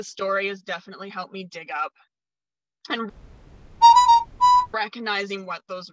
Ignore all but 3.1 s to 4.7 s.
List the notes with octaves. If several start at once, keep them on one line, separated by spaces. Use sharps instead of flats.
A#5
B5
A#5
B5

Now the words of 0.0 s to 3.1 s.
story has definitely helped me dig up and